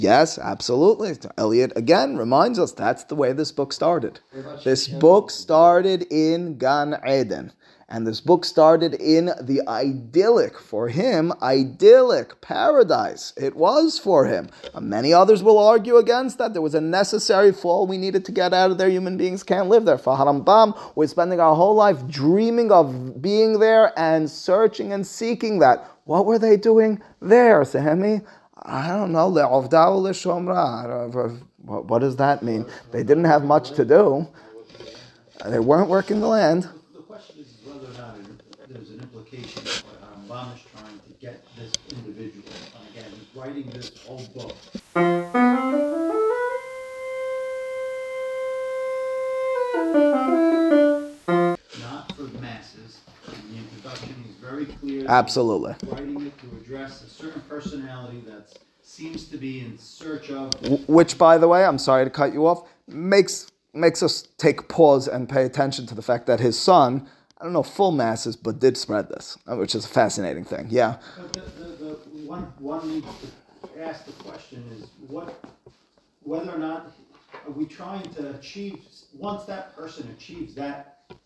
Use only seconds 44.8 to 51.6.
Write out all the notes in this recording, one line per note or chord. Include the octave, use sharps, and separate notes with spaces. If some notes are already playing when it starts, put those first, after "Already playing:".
F3
B3
C4
D4
E4
A4
B4
C5
B4
E4
D4
C4
F4
E4
E4
D4
F3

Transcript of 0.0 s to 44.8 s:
Yes, absolutely. Eliot again reminds us that's the way this book started. This book started in Gan Eden. And this book started in the idyllic, for him, idyllic paradise. It was for him. Uh, Many others will argue against that. There was a necessary fall we needed to get out of there. Human beings can't live there. For Harambam, we're spending our whole life dreaming of being there and searching and seeking that. What were they doing there, Sehemi? I don't know. What does that mean? They didn't have much to do. They weren't working the land. The question is whether or not it- there's an implication of what Rambam is trying to get this individual. And again, he's writing this whole book,